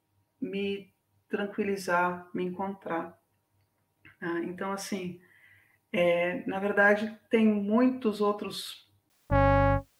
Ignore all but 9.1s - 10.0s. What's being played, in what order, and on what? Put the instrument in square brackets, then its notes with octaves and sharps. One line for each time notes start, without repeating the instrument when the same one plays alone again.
[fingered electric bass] G1 [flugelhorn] C#4